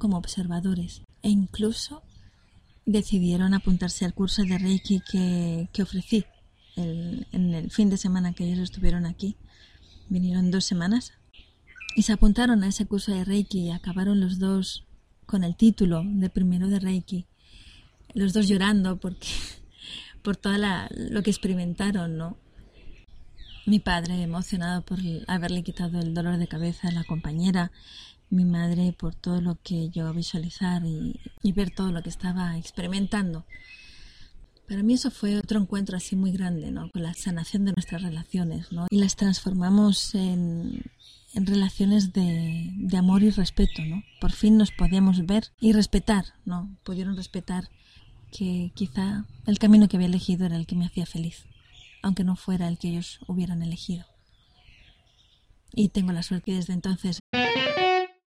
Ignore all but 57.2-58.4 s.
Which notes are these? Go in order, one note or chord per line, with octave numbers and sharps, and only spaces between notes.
B3
A#4
C4
D5
F#4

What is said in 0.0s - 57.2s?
como observadores. E incluso decidieron apuntarse al curso de Reiki que, ofrecí en el fin de semana que ellos estuvieron aquí. Vinieron dos semanas y se apuntaron a ese curso de Reiki y acabaron los dos con el título de primero de Reiki. Los dos llorando porque por todo lo que experimentaron, ¿no? Mi padre emocionado por haberle quitado el dolor de cabeza a la compañera mi madre por todo lo que yo visualizar y, ver todo lo que estaba experimentando. Para mí eso fue otro encuentro así muy grande, ¿no? Con la sanación de nuestras relaciones, ¿no? Y las transformamos en, relaciones de, amor y respeto, ¿no? Por fin nos podíamos ver y respetar, ¿no? Pudieron respetar que quizá el camino que había elegido era el que me hacía feliz, aunque no fuera el que ellos hubieran elegido. Y tengo la suerte que desde entonces